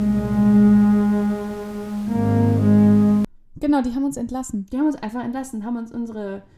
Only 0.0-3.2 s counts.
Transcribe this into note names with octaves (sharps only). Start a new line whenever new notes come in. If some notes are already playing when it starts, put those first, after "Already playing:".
Already playing: C2 A#2 G#3
G#1 G#2 A#3
G#3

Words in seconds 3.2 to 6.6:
genau, die haben uns entlassen. Die haben uns einfach entlassen, haben uns unsere,